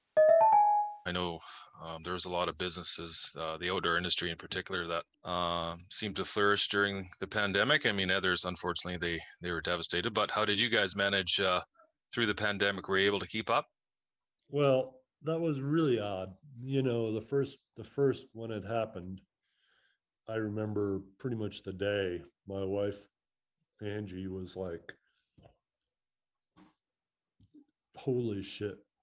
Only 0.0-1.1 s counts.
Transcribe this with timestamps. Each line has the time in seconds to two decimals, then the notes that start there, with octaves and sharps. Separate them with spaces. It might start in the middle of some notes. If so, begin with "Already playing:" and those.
0.17 D#5
0.29 E5
0.41 A5
0.53 G#5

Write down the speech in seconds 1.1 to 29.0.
I know um, there was a lot of businesses, uh, the outdoor industry in particular, that uh, seemed to flourish during the pandemic. I mean, others unfortunately they they were devastated. But how did you guys manage uh, through the pandemic? Were you able to keep up? Well, that was really odd. You know, the first the first when it happened, I remember pretty much the day my wife Angie was like, "Holy shit,